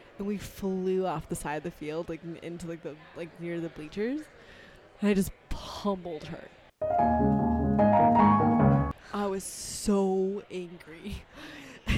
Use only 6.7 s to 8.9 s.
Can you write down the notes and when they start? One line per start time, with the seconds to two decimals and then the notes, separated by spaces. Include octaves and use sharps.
6.82 D#5
6.90 F5
6.99 D#2 D#5 G#5
7.19 C#3 G#3
7.39 D#2
7.59 C#3
7.64 G#3
7.79 G#2 D#5 G#5
7.92 F5 A#5
7.99 D#3 A#3
8.15 A#5
8.19 G#2 G#5 C#6
8.40 D#3 A#3
8.60 C#2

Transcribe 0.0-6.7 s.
and we flew off the side of the field, like into like the like near the bleachers, and I just pummeled her.